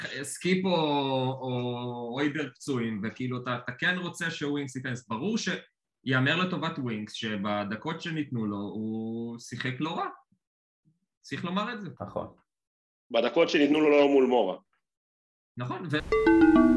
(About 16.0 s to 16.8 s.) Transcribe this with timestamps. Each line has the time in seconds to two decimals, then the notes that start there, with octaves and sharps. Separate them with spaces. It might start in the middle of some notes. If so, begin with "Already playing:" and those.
16.12 A4
16.27 E4
16.41 D#4
16.56 B3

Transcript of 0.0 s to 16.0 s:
סקיפ או, או אויברג פצועים, וכאילו אתה, אתה כן רוצה שווינקס ייכנס. ברור שיאמר לטובת ווינקס שבדקות שניתנו לו הוא שיחק לא רע. צריך לומר את זה. נכון. בדקות שניתנו לו לא מול מורה. נכון,